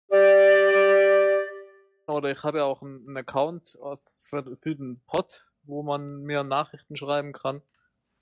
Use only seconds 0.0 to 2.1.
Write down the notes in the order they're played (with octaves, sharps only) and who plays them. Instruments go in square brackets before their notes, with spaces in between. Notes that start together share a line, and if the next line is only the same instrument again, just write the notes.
[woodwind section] G4 D5